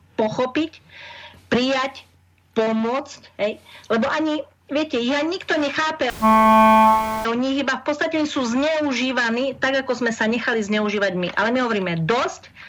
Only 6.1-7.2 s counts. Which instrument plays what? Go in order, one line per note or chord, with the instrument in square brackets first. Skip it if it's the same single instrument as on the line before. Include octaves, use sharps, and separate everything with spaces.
[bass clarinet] A3